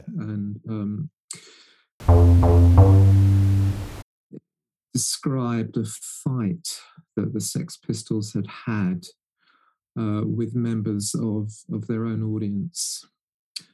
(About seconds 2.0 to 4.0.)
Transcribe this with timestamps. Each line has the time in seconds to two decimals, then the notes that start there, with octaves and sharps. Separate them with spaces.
2.08 F2
2.43 F2
2.78 G2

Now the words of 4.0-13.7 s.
described a fight that the Sex Pistols had had uh, with members of of their own audience,